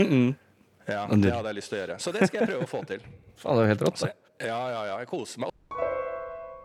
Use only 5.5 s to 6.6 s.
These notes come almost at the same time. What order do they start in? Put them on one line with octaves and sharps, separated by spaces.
C#6 B4 E5 C5